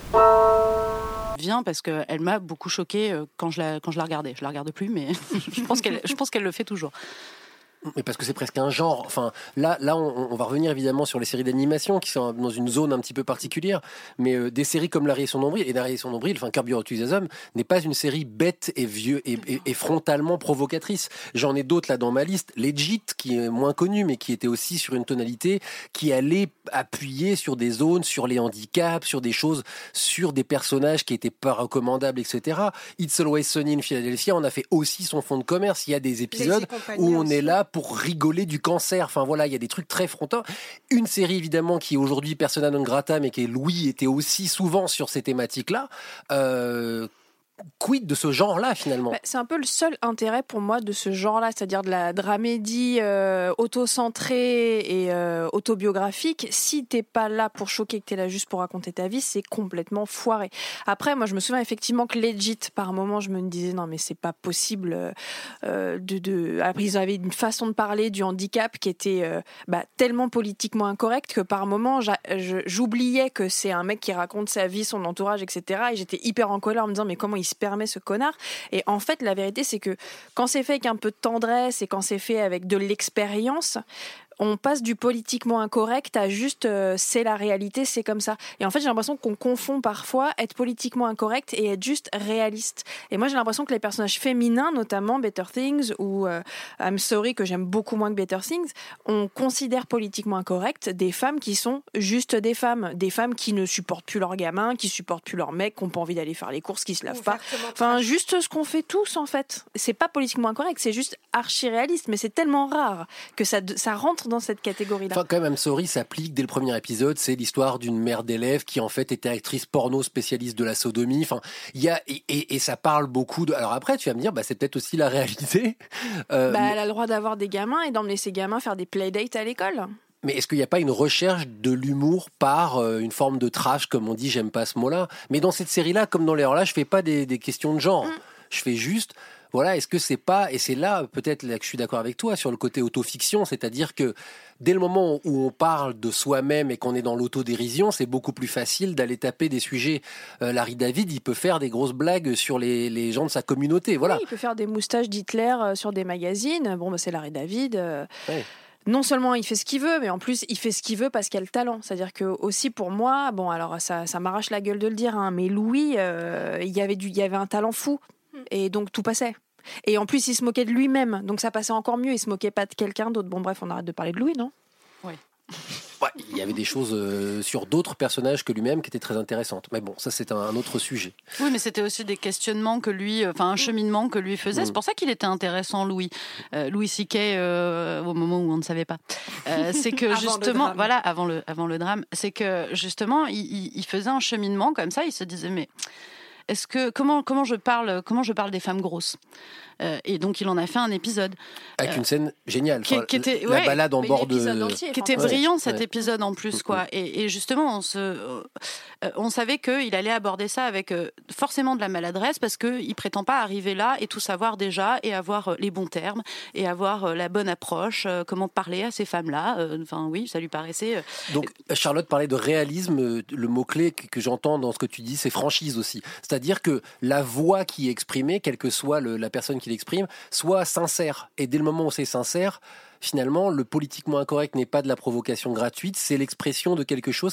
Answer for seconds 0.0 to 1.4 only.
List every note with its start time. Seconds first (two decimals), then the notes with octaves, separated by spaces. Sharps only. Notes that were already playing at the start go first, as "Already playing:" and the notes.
0.14 A3 A#5 E6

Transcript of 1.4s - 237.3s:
vient parce qu'elle m'a beaucoup choqué quand je la, quand je la regardais. Je la regarde plus, mais je pense qu'elle, je pense qu'elle le fait toujours. Mais parce que c'est presque un genre. Enfin, là, là, on, on va revenir évidemment sur les séries d'animation qui sont dans une zone un petit peu particulière. Mais euh, des séries comme Larry et son nombril et Larry et son nombril, enfin Curb Your Enthusiasm, n'est pas une série bête et vieux et, et- et frontalement provocatrice. J'en ai d'autres là dans ma liste. Legit, qui est moins connu, mais qui était aussi sur une tonalité qui allait appuyer sur des zones, sur les handicaps, sur des choses, sur des personnages qui étaient pas recommandables, etc. It's Always Sunny in Philadelphia, on a fait aussi son fond de commerce. Il y a des épisodes où on aussi. est là pour rigoler du cancer. Enfin voilà, il y a des trucs très frontaux. Une série évidemment qui est aujourd'hui persona non grata, mais qui est Louis était aussi souvent sur ces thématiques-là. Euh, quid de ce genre-là finalement Bah, c'est un peu le seul intérêt pour moi de ce genre-là, c'est-à-dire de la dramédie euh, auto-centrée et euh, autobiographique. Si t'es pas là pour choquer, que t'es là juste pour raconter ta vie, c'est complètement foiré. Après, moi, je me souviens effectivement que legit, par moment, je me disais non, mais c'est pas possible. euh, euh. Après, ils avaient une façon de parler du handicap qui était euh, bah, tellement politiquement incorrecte que par moment, j'oubliais que c'est un mec qui raconte sa vie, son entourage, etc. Et j'étais hyper en colère en me disant mais comment il se permet ce connard. Et en fait, la vérité, c'est que quand c'est fait avec un peu de tendresse et quand c'est fait avec de l'expérience, on passe du politiquement incorrect à juste euh, c'est la réalité, c'est comme ça. Et en fait, j'ai l'impression qu'on confond parfois être politiquement incorrect et être juste réaliste. Et moi, j'ai l'impression que les personnages féminins, notamment Better Things ou euh, I'm Sorry, que j'aime beaucoup moins que Better Things, on considère politiquement incorrect des femmes qui sont juste des femmes, des femmes qui ne supportent plus leurs gamins, qui supportent plus leurs mecs, qui n'ont pas envie d'aller faire les courses, qui se lavent pas. Enfin, juste ce qu'on fait tous en fait. C'est pas politiquement incorrect, c'est juste archi réaliste, mais c'est tellement rare que ça, ça rentre dans cette catégorie-là. Enfin, quand même, I'm Sorry s'applique dès le premier épisode. C'est l'histoire d'une mère d'élève qui, en fait, était actrice porno spécialiste de la sodomie. Enfin, il y a, et, et- et ça parle beaucoup de. Alors après, tu vas me dire, bah, c'est peut-être aussi la réalité. Euh, Bah, mais- elle a le droit d'avoir des gamins et d'emmener ses gamins faire des playdates à l'école. Mais est-ce qu'il n'y a pas une recherche de l'humour par euh, une forme de trash, comme on dit, j'aime pas ce mot-là? Mais dans cette série-là, comme dans les là, je fais pas des, des questions de genre. Je fais juste, voilà, est-ce que c'est pas, et c'est là peut-être là que je suis d'accord avec toi sur le côté autofiction, c'est-à-dire que dès le moment où on parle de soi-même et qu'on est dans l'autodérision, c'est beaucoup plus facile d'aller taper des sujets. Euh, Larry David, il peut faire des grosses blagues sur les, les gens de sa communauté, voilà. Oui, il peut faire des moustaches d'Hitler euh, sur des magazines. Bon, bah, c'est Larry David. euh, Ouais. Non seulement il fait ce qu'il veut, mais en plus il fait ce qu'il veut parce qu'il a le talent. C'est-à-dire que aussi pour moi, bon alors ça, ça m'arrache la gueule de le dire, hein, mais Louis, euh, il y avait du, il y avait un talent fou et donc tout passait. Et en plus il se moquait de lui-même, donc ça passait encore mieux. Il se moquait pas de quelqu'un d'autre. Bon bref, on arrête de parler de Louis, non? Ouais, il y avait des choses euh, sur d'autres personnages que lui-même qui étaient très intéressantes. Mais bon, ça c'est un, un autre sujet. Oui, mais c'était aussi des questionnements que lui, euh, enfin un cheminement que lui faisait. Mm. C'est pour ça qu'il était intéressant, Louis. Euh, Louis C.K. euh, au moment où on ne savait pas. Euh, c'est que Avant justement, voilà, avant le, avant le drame, c'est que justement, il, il- il faisait un cheminement comme ça. Il se disait, mais est-ce que comment comment je parle comment je parle des femmes grosses? Euh, Et donc il en a fait un épisode Avec Euh, une scène géniale. qui, Enfin, qui était la ouais, balade en bord de. entier qui était brillant cet ouais. épisode en plus quoi et, et justement on se euh, on savait qu'il allait aborder ça avec euh, forcément de la maladresse parce que il prétend pas arriver là et tout savoir déjà et avoir les bons termes et avoir euh, la bonne approche euh, comment parler à ces femmes là enfin oui ça lui paraissait euh, Donc Charlotte parlait de réalisme. Le mot clé que, que j'entends dans ce que tu dis, c'est franchise aussi. C'est-à-dire que la voix qui est exprimée, quelle que soit le- la personne qui l'exprime, soit sincère. Et dès le moment où c'est sincère, finalement, le politiquement incorrect n'est pas de la provocation gratuite, c'est l'expression de quelque chose